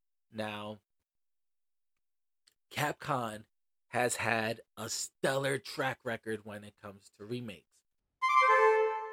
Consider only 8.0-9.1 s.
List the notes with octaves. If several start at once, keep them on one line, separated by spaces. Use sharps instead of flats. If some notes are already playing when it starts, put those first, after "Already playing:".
C6
D6
C6
C5
A4